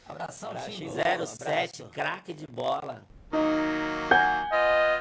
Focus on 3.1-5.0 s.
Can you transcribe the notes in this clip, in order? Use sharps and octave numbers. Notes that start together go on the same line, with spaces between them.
D#3 F#3 A#3 D#4
F#5 G#5 G6
B3 F4 D#5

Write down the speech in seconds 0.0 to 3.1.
Abração, Xingo. 07, craque de bola.